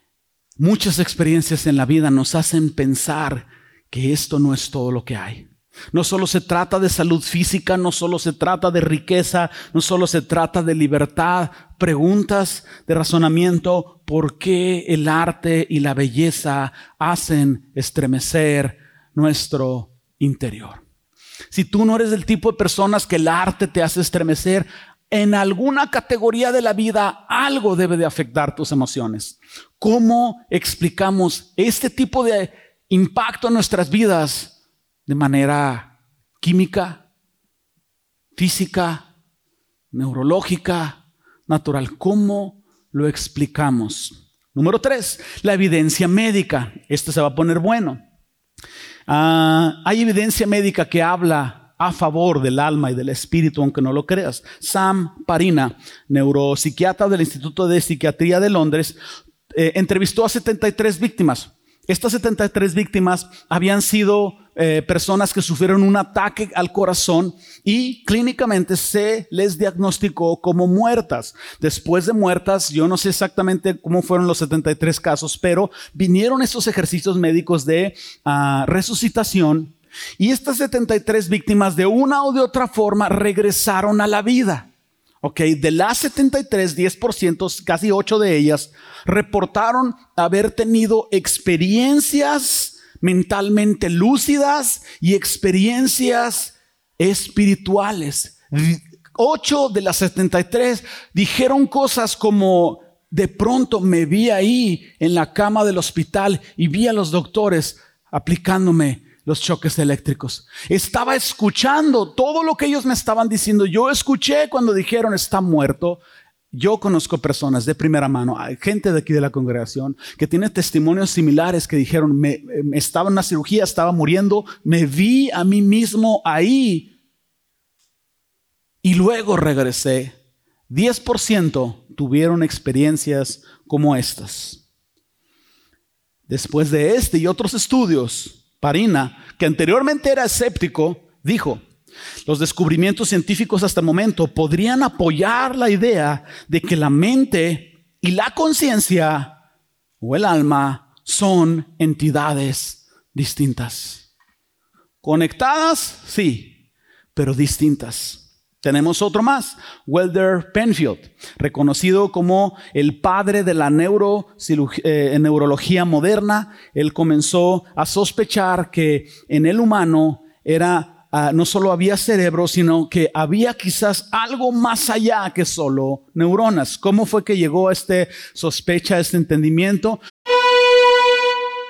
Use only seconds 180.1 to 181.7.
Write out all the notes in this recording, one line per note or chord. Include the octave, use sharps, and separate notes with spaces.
B4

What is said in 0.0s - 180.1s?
Muchas experiencias en la vida nos hacen pensar que esto no es todo lo que hay. No solo se trata de salud física, no solo se trata de riqueza, no solo se trata de libertad. Preguntas de razonamiento, ¿por qué el arte y la belleza hacen estremecer nuestro interior? Si tú no eres del tipo de personas que el arte te hace estremecer, en alguna categoría de la vida algo debe de afectar tus emociones. ¿Cómo explicamos este tipo de impacto en nuestras vidas de manera química, física, neurológica, natural. ¿Cómo lo explicamos? Número tres, la evidencia médica. Esto se va a poner bueno. Ah, hay evidencia médica que habla a favor del alma y del espíritu, aunque no lo creas. Sam Parina, neuropsiquiatra del Instituto de Psiquiatría de Londres, eh, entrevistó a 73 víctimas. Estas 73 víctimas habían sido eh, personas que sufrieron un ataque al corazón y clínicamente se les diagnosticó como muertas. Después de muertas, yo no sé exactamente cómo fueron los 73 casos, pero vinieron esos ejercicios médicos de ah, resucitación y estas 73 víctimas de una o de otra forma regresaron a la vida. Ok, de las 73, 10%, casi 8 de ellas, reportaron haber tenido experiencias mentalmente lúcidas y experiencias espirituales. Ocho de las 73 dijeron cosas como, de pronto me vi ahí en la cama del hospital y vi a los doctores aplicándome los choques eléctricos. Estaba escuchando todo lo que ellos me estaban diciendo. Yo escuché cuando dijeron está muerto. Yo conozco personas de primera mano, gente de aquí de la congregación que tiene testimonios similares que dijeron, me, estaba en una cirugía, estaba muriendo, me vi a mí mismo ahí y luego regresé. 10% tuvieron experiencias como estas. Después de este y otros estudios, Parina, que anteriormente era escéptico, dijo, los descubrimientos científicos hasta el momento podrían apoyar la idea de que la mente y la conciencia o el alma son entidades distintas. Conectadas, sí, pero distintas. Tenemos otro más, Welder Penfield, reconocido como el padre de la eh, neurología moderna. Él comenzó a sospechar que en el humano era ah, no solo había cerebro, sino que había quizás algo más allá que solo neuronas. ¿Cómo fue que llegó a este sospecha, a este entendimiento?